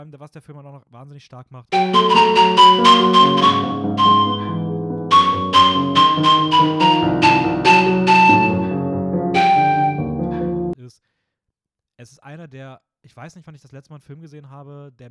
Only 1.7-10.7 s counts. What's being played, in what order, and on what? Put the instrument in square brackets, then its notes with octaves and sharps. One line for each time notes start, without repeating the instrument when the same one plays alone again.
[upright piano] F#3 [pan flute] G5
[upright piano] A3 [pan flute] C6
[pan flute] B5
[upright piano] A3 [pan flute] A#5
[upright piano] F#3 [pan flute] A#5
[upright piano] F#3 [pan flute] B5
[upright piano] A#3
[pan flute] C6
[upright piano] F#3
[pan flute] C6
[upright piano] C#3
[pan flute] C6
[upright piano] G#2 [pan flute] C#6
[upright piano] G#2
G#2
[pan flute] C6
[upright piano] G#2
B3
E3
G#3
B3
[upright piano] F#2 [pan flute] C#6
[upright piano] F#2
[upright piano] F#2 [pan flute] C6
[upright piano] C#3
[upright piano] D#3 [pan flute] C6
[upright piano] D#3
[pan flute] C6
[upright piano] D#3
[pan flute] B5
[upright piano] D#3
[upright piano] F3 [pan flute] A#5
[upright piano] C2
[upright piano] C2 [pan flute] A5
[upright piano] C2
[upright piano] F#3 [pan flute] A5
[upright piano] F#3
[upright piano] F#3 [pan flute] A5
[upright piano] A2
F#2
C#3
F#2
F3
[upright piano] G3 [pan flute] G5
[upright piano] D3
D3
D#2
F3
F3